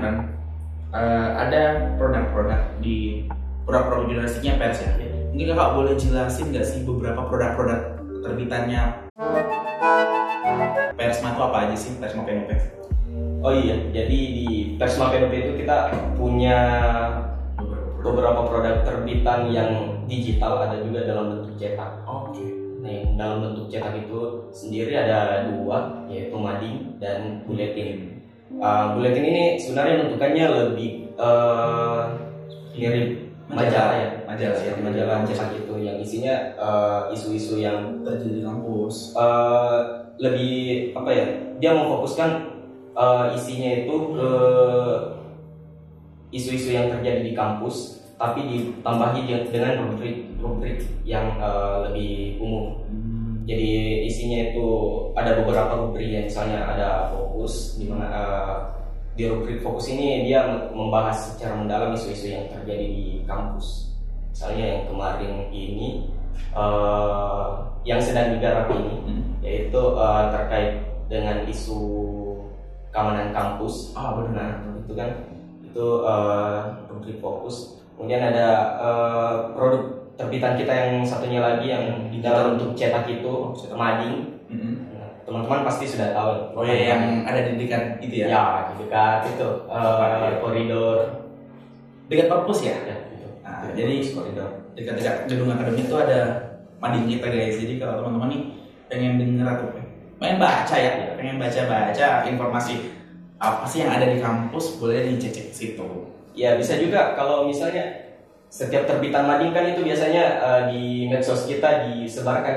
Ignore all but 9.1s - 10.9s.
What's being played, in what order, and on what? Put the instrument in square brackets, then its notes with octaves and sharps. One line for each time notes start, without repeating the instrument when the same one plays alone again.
[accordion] E2 D#3 A3
[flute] D#5
A5
A5
[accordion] A3 E4 B4 [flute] G#5
[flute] B5
A5
A5
[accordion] E2 B2 G#3 [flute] F#5
[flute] E5
C#5